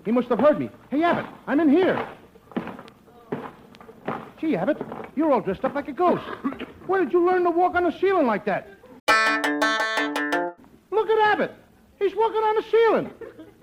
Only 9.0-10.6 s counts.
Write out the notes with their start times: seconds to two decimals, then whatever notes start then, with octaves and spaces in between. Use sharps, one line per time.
9.08 A3 D5 E5
9.26 D3
9.44 D3
9.62 A3
9.80 A3
9.97 D3
10.16 D3
10.32 F3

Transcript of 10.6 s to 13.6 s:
Look at Abbott. He's walking on the ceiling.